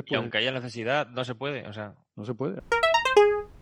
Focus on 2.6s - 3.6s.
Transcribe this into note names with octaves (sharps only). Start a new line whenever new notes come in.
A#4
E5
A#5
C5
G#4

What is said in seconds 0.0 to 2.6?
Pues, y aunque haya necesidad, no se puede, o sea... No se puede.